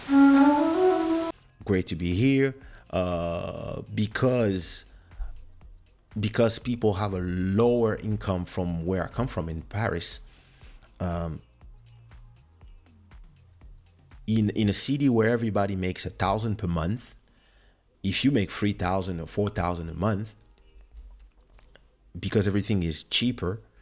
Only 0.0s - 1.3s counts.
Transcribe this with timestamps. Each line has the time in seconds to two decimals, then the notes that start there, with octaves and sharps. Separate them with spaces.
0.09 C#4
0.33 C#4
0.42 D4
0.58 E4
0.74 F#4
0.91 E4
1.07 E4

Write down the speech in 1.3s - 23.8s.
great to be here uh, because because people have a lower income from where I come from in Paris um, in in a city where everybody makes a thousand per month if you make 3000 or 4000 a month because everything is cheaper